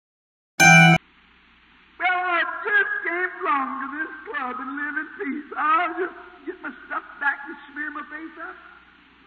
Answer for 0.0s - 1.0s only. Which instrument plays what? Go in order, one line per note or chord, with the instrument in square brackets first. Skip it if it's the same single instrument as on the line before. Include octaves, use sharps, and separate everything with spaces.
[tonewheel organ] E3 E5 F#6 [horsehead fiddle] E4 F#5 [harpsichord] G5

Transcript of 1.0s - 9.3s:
Well, I just came along to this club and live in peace. I'll just get my stuff back and smear my face up.